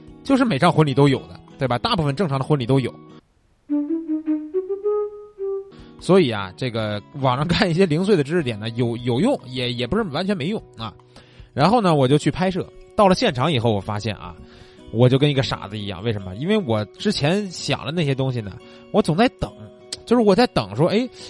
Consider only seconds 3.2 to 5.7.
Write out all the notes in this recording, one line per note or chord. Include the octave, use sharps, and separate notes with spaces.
D4
E4
D#4
D#4
F#4
G4
G#4
G4